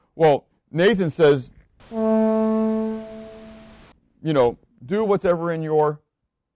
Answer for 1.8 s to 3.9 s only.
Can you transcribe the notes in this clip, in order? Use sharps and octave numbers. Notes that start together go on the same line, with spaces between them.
A3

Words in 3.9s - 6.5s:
you know, do whatever in your,